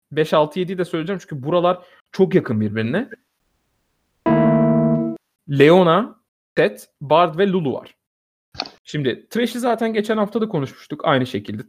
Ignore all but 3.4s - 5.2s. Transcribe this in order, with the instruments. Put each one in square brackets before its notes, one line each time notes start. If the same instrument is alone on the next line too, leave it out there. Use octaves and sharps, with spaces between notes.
[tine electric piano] D#3 A3 A#3 E4